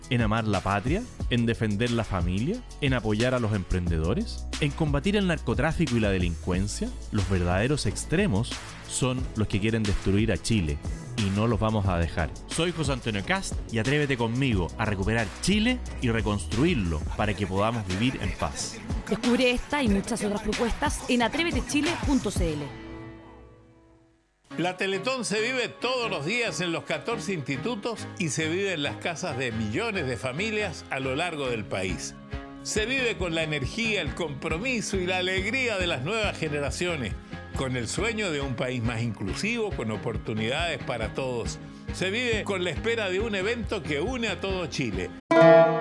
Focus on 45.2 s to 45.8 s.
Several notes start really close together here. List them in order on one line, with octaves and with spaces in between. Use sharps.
E4 A#3 E3